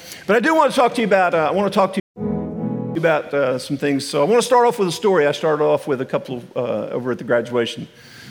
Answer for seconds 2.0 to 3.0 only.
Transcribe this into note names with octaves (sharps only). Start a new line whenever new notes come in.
D#2 G#2 E3 G#3 B3
B2 E3 G#3 A3 B3 C#4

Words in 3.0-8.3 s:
you about uh, some things. So i want to start off with a story. I started off with a couple uh, over at the graduation